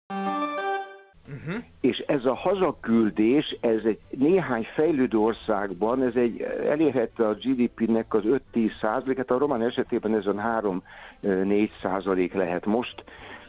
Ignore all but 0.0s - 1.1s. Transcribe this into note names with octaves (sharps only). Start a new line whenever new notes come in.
G3
D4
D5
G4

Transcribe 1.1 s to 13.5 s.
Uh-huh. És ez a hazaküldés, ez egy néhány fejlődő országban, ez egy elérhette a GDP-nek az 5-10 százaléket, a román esetében ez a 3-4 százalék lehet most,